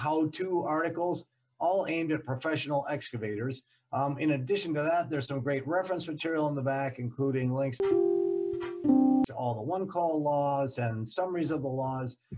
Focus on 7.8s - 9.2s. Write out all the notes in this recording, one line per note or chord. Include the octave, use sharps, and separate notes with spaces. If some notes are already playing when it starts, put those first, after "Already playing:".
Already playing: G4
F4
D4
C4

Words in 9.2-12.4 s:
to all the one call laws and summaries of the laws.